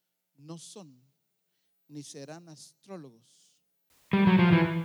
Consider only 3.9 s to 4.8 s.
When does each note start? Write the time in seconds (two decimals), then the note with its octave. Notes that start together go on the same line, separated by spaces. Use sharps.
4.13 G3
4.27 F#3
4.39 F3
4.52 E3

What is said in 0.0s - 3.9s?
no son ni serán astrólogos,